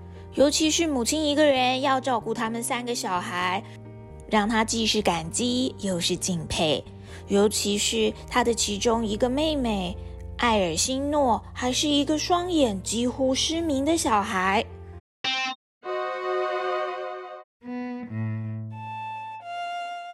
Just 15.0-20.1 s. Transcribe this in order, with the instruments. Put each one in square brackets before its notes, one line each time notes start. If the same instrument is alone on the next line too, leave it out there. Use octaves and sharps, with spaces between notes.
[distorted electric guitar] C4
[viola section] F#4 C5 D#5 F#5
[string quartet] B3
A2
A5
F5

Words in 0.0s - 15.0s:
尤其是母亲一个人要照顾他们三个小孩，让她既是感激又是敬佩。尤其是她的其中一个妹妹。艾尔辛诺还是一个双眼几乎失明的小孩，